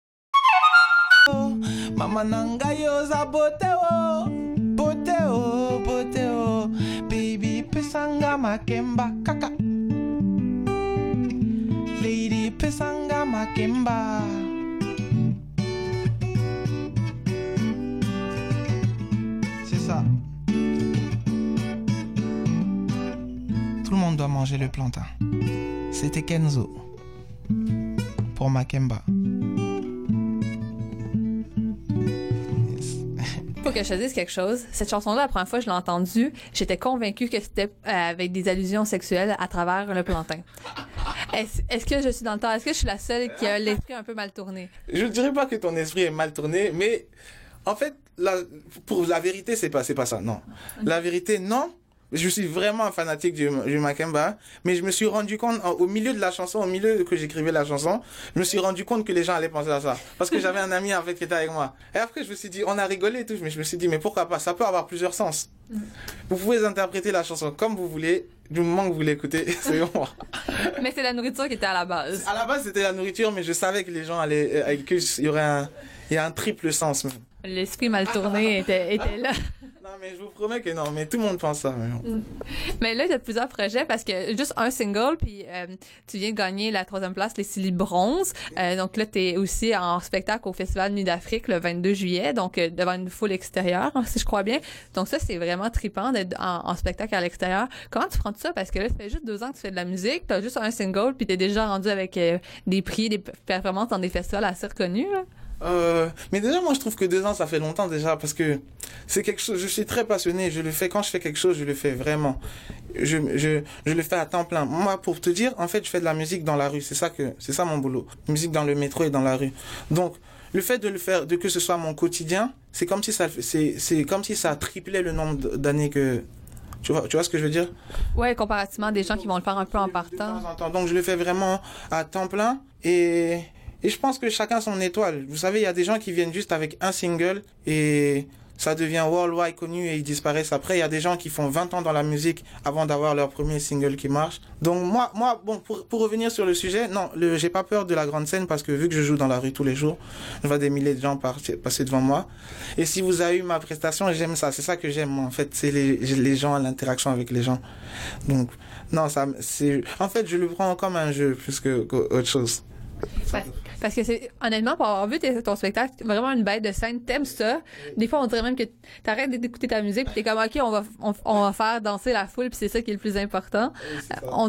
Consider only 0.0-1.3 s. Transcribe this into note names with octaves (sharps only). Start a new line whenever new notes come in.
C#6
C6
A5
F#5
D#6
F6
F#6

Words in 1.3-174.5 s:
oh. Mama nanga yo za beauté, oh, beauté, oh, beauté, oh. Baby pesanga makemba, kaka. Lady pesanga makemba. Doit manger le plantain. C'était Kenzo. Pour Makemba. Faut que je te dise quelque chose. Cette chanson-là, la première fois que je l'ai entendue, j'étais convaincue que c'était euh, avec des allusions sexuelles à travers le plantain. Est-ce est-ce que je suis dans le temps? Est-ce que je suis la seule qui a l'esprit un peu mal tourné? Je ne dirais pas que ton esprit est mal tourné, mais en fait, la, pour la vérité, c'est pas, c'est pas ça, non. La vérité, non. Je suis vraiment un fanatique du, du Makemba, mais je me suis rendu compte, au milieu de la chanson, au milieu que j'écrivais la chanson, je me suis rendu compte que les gens allaient penser à ça. Parce que j'avais un ami en fait qui était avec moi. Et après, je me suis dit, on a rigolé et tout, mais je me suis dit, mais pourquoi pas? Ça peut avoir plusieurs sens. Vous pouvez interpréter la chanson comme vous voulez, du moment que vous l'écoutez, c'est bon. Mais c'est la nourriture qui était à la base. À la base, c'était la nourriture, mais je savais que les gens allaient, euh, qu'il y aurait un, il y a un triple sens. même. L'esprit mal tourné était, était là. Non, mais je vous promets que non, mais tout le monde pense ça. Mais bon. Mais là, il y a plusieurs projets parce que juste un single, puis euh, tu viens de gagner la troisième place, les Silly Bronze. Euh, donc là, tu es aussi en spectacle au Festival Nuit d'Afrique le 22 juillet, donc euh, devant une foule extérieure, si je crois bien. Donc ça, c'est vraiment trippant d'être en, en spectacle à l'extérieur. Comment tu prends tout ça? Parce que là, ça fait juste deux ans que tu fais de la musique, tu as juste un single, puis tu es déjà rendu avec euh, des prix, des performances dans des festivals assez reconnus. Là. Euh, mais déjà, moi, je trouve que deux ans, ça fait longtemps déjà, parce que c'est quelque chose. Je suis très passionné. Je le fais quand je fais quelque chose, je le fais vraiment. Je, je, je le fais à temps plein. Moi, pour te dire, en fait, je fais de la musique dans la rue. C'est ça que, c'est ça mon boulot. Musique dans le métro et dans la rue. Donc, le fait de le faire, de que ce soit mon quotidien, c'est comme si ça, c'est, c'est comme si ça triplait le nombre d'années que, tu vois, tu vois ce que je veux dire? Ouais, comparativement à des gens qui vont le faire un peu en De partant. temps en temps. Donc je le fais vraiment à temps plein et et je pense que chacun son étoile. Vous savez, il y a des gens qui viennent juste avec un single et ça devient worldwide connu et ils disparaissent après. Il y a des gens qui font 20 ans dans la musique avant d'avoir leur premier single qui marche. Donc moi, moi, bon, pour, pour revenir sur le sujet, non, le, j'ai pas peur de la grande scène parce que vu que je joue dans la rue tous les jours, je vois des milliers de gens passer devant moi. Et si vous avez eu ma prestation, j'aime ça. C'est ça que j'aime, en fait. C'est les, les gens, l'interaction avec les gens. Donc, non, ça, c'est, en fait, je le prends comme un jeu plus que qu'autre chose. Parce, parce que c'est honnêtement pour avoir vu ton spectacle vraiment une bête de scène t'aimes ça. Des fois on dirait même que t'arrêtes d'écouter ta musique puis t'es comme ok on va on, on va faire danser la foule puis c'est ça qui est le plus important. Euh, on